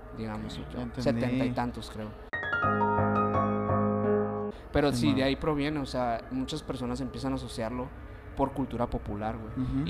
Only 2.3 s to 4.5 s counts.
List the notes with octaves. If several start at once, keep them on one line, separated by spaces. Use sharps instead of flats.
A#6
G#6
F6
G#1 D#6
A#5
G#1
D#6
G#1 C#6
G#1
G#3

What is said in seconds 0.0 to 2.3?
digamos, setenta y tantos creo.